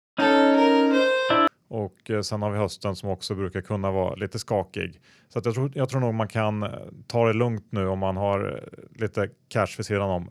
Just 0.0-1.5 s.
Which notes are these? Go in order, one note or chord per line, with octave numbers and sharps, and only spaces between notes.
C#4 D#4 A4
A#4
C5
D4 E4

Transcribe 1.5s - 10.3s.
och uh, sen har vi hösten som också brukar kunna vara lite skakig. Så jag, tror, jag tror nog man kan eh, ta det lugnt nu om man har lite cash vid sidan om.